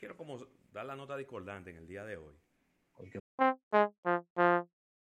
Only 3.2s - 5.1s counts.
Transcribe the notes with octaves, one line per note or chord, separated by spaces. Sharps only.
C4
G#3
F3
F3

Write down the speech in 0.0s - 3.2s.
quiero como dar la nota discordante en el día de hoy. ¿Qué